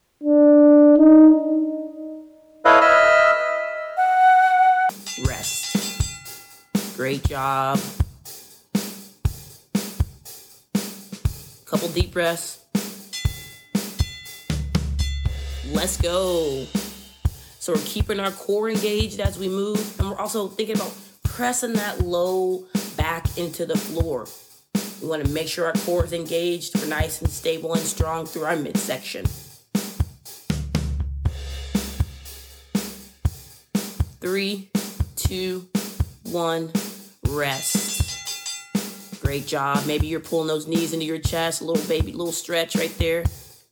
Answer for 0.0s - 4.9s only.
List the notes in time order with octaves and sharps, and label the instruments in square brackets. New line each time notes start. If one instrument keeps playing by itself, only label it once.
[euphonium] D4
D#4
[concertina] E4 A4 B4 C#5 D#5 F5
D#5 E5 E6 F6
[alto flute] F#5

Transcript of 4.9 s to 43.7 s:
rest. Great job. Couple deep breaths. Let's go. So we're keeping our core engaged as we move, and we're also thinking about pressing that low back into the floor. We want to make sure our core is engaged. We're nice and stable and strong through our midsection. Three, two, one, rest. Great job. Maybe you're pulling those knees into your chest, a little baby, little stretch right there.